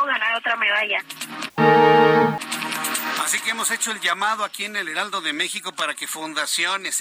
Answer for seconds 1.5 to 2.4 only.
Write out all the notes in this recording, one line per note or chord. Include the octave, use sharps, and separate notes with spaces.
D#3 A3 A#3 A#4 G#5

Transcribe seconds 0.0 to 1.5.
ganar otra medalla.